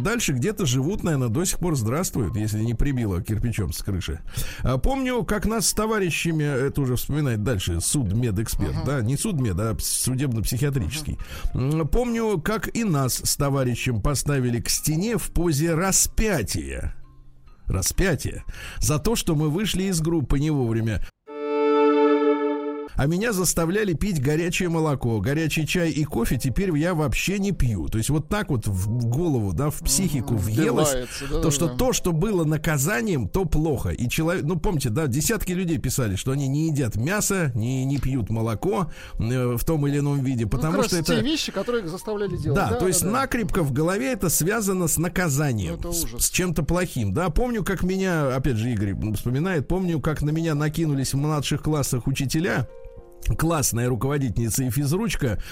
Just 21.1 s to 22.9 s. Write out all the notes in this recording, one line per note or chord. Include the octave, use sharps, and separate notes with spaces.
D4 A4